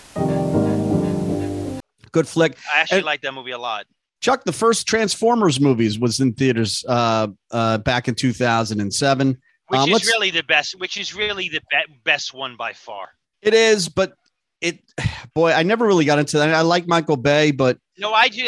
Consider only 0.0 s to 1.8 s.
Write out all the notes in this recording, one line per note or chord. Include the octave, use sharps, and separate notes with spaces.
F2 C3 D#3 G3 D#5
D5
G#1 G#2 G3 A#3 A#4
G1 F2 D3 G3 C4
G1 G2 D3 G3 F4
C4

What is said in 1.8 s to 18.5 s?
Good flick. I actually And- like that movie a lot. Chuck, the first Transformers movies was in theaters uh, uh, back in 2007. Which Um, is really the best. Which is really the be- best one by far. It is, but it, boy, I never really got into that. I like Michael Bay, but No, I did.